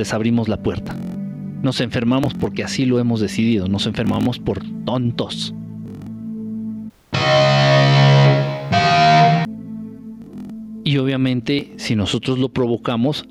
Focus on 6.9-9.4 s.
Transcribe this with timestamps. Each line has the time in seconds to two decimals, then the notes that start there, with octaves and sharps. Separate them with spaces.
7.14 C#2 D#5
8.73 D#3 F5